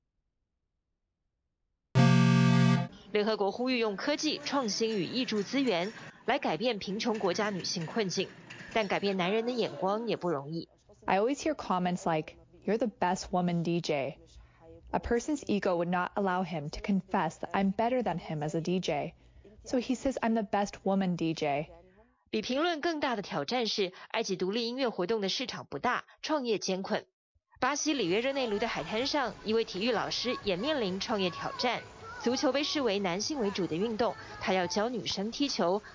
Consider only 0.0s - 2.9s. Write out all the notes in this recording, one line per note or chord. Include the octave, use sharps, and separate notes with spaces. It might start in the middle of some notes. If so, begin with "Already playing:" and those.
C3 F3 A#3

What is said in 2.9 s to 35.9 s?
联合国呼吁用科技创新与挹注资源来改变贫穷国家女性困境，但改变男人的眼光也不容易。I always hear comments like, "You're the best woman DJ." A person's ego would not allow him to confess that I'm better than him as a DJ. So he says I'm the best woman DJ. 比评论更大的挑战是，埃及独立音乐活动的市场不大，创业艰困。巴西里约热内卢的海滩上，一位体育老师也面临创业挑战。足球被视为男性为主的运动，他要教女生踢球。